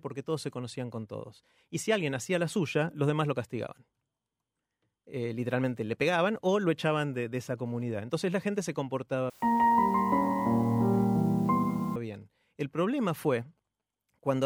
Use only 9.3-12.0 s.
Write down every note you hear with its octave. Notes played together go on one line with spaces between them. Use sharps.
A#3 A#5
A#5
G3 B5
C6
C#4 B5
A#2
G3
E3
B3 C6